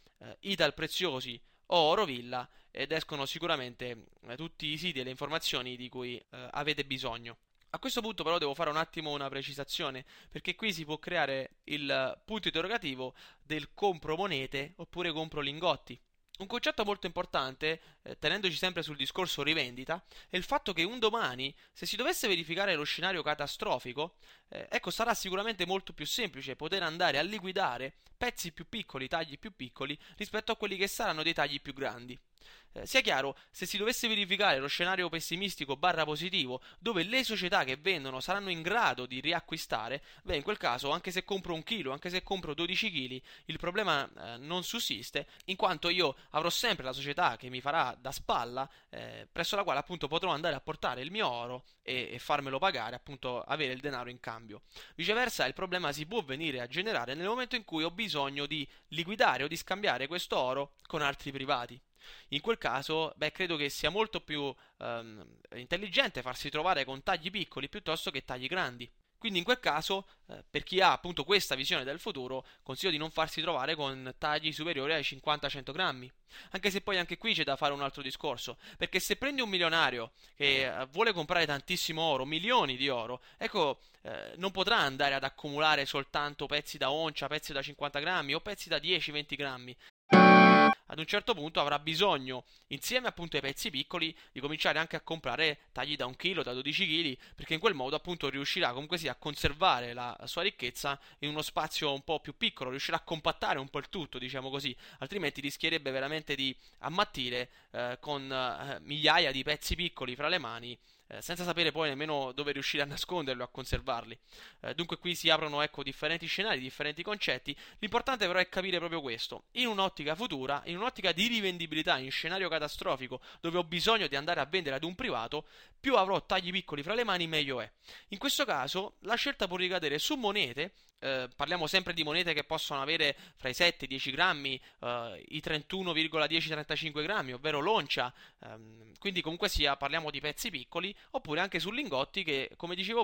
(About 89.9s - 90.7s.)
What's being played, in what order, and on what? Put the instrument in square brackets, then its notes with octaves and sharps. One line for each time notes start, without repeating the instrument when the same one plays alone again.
[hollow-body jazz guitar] B1 F#3 [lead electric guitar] A3 D4 [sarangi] G5 [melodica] C#6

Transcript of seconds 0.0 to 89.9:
eh, Ital Preziosi o Orovilla ed escono sicuramente eh, tutti i siti e le informazioni di cui eh, avete bisogno. A questo punto però devo fare un attimo una precisazione, perché qui si può creare il punto interrogativo del compro monete oppure compro lingotti. Un concetto molto importante, eh, tenendoci sempre sul discorso rivendita, è il fatto che un domani, se si dovesse verificare lo scenario catastrofico, eh, ecco, sarà sicuramente molto più semplice poter andare a liquidare pezzi più piccoli, tagli più piccoli, rispetto a quelli che saranno dei tagli più grandi. Eh, sia chiaro, se si dovesse verificare lo scenario pessimistico barra positivo, dove le società che vendono saranno in grado di riacquistare, beh, in quel caso, anche se compro un chilo, anche se compro 12 kg, il problema eh, non sussiste, in quanto io avrò sempre la società che mi farà da spalla, eh, presso la quale appunto potrò andare a portare il mio oro e, e farmelo pagare, appunto avere il denaro in cambio. Viceversa, il problema si può venire a generare nel momento in cui ho bisogno di liquidare o di scambiare questo oro con altri privati. In quel caso, beh, credo che sia molto più ehm, intelligente farsi trovare con tagli piccoli piuttosto che tagli grandi. Quindi in quel caso, eh, per chi ha appunto questa visione del futuro, consiglio di non farsi trovare con tagli superiori ai 50-100 grammi. Anche se poi anche qui c'è da fare un altro discorso, perché se prendi un milionario che eh, vuole comprare tantissimo oro, milioni di oro, ecco, eh, non potrà andare ad accumulare soltanto pezzi da oncia, pezzi da 50 grammi o pezzi da 10-20 grammi.